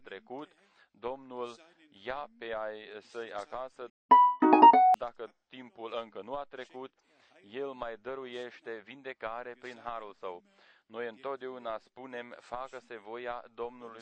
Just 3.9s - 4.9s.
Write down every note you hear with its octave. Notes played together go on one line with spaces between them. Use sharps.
B5
D#4 F#4
G#5
A#5
F#5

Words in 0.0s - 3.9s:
trecut, Domnul ia pe ai săi acasă,